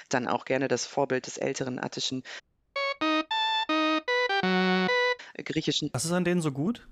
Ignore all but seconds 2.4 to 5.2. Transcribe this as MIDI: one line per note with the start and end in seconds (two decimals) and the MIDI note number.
2.76 2.92 73
3.01 3.21 63
3.31 3.63 81
3.69 3.98 63
4.08 4.26 71
4.29 4.40 67
4.43 4.87 54
4.88 5.12 71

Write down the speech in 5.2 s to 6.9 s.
äh, griechischen. Was ist an denen so gut?